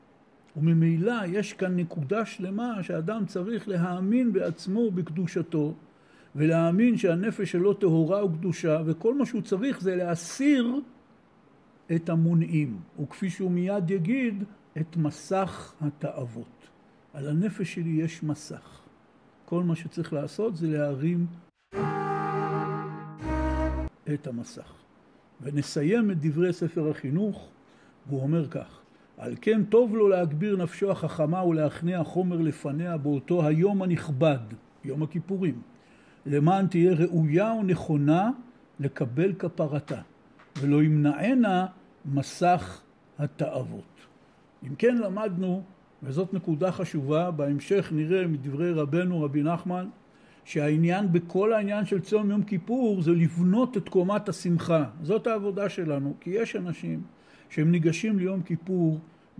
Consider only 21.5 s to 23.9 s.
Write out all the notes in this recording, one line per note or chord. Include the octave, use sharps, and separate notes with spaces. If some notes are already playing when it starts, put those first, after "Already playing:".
D#3 G#3 G4
C2 D#4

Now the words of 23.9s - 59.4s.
את המסך. ונסיים את דברי ספר החינוך, והוא אומר כך: על כן טוב לו להגביר נפשו החכמה ולהכניע חומר לפניה באותו היום הנכבד, יום הכיפורים, למען תהיה ראויה ונכונה לקבל כפרתה, ולא ימנענה מסך התאוות. אם כן למדנו, וזאת נקודה חשובה, בהמשך נראה מדברי רבנו רבי נחמן, שהעניין בכל העניין של צום יום כיפור זה לבנות את קומת השמחה. זאת העבודה שלנו, כי יש אנשים שהם ניגשים ליום כיפור